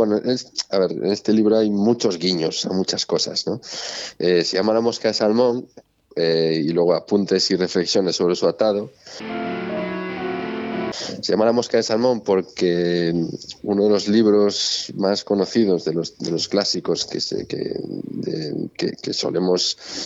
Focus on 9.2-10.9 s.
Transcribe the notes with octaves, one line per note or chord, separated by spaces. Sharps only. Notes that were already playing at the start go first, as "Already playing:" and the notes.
Already playing: A3 C4 E4
F4
F#3
D#4
F#3 E4
C4
F#4
F4
A3
F4
F#3 E4